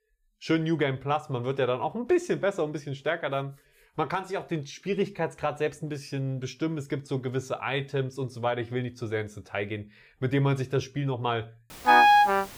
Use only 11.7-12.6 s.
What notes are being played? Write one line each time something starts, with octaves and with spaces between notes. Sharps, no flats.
B3 D#4 F#4 G#5
G3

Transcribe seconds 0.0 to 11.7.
Schön New Game Plus, man wird ja dann auch ein bisschen besser, ein bisschen stärker dann. Man kann sich auch den Schwierigkeitsgrad selbst ein bisschen bestimmen. Es gibt so gewisse Items und so weiter. Ich will nicht zu sehr ins Detail gehen, mit denen man sich das Spiel nochmal